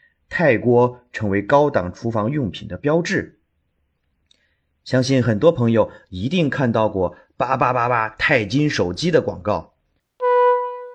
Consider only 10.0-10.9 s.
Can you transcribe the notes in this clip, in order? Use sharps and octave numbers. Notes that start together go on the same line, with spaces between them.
B4